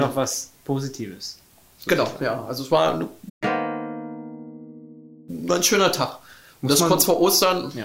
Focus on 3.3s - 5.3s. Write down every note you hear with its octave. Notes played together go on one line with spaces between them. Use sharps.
D#3 A#3 B3 C5